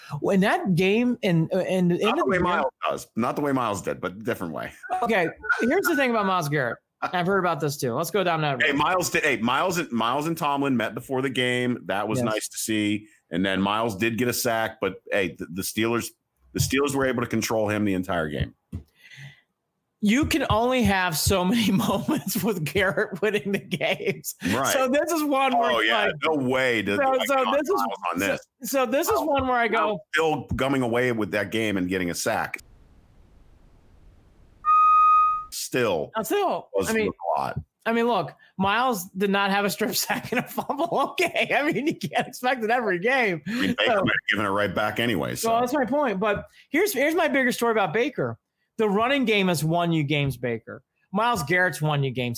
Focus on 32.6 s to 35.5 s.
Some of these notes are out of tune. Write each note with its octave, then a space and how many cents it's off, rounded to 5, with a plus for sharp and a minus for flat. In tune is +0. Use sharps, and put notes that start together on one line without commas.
D#6 +5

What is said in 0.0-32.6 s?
When that game in uh, in, in Not the way Myles does, not the way Myles did, but different way. okay, here's the thing about Myles Garrett. I've heard about this too. Let's go down that road. Hey, Myles did. Hey, Myles and Myles and Tomlin met before the game. That was Yes. nice to see. And then Myles did get a sack, but hey, the, the Steelers, the Steelers were able to control him the entire game. You can only have so many moments with Garrett winning the games. Right. So this is one where oh yeah, like, no way. To, so, like, so this is on this. so this is oh, one where I go. Still coming away with that game and getting a sack.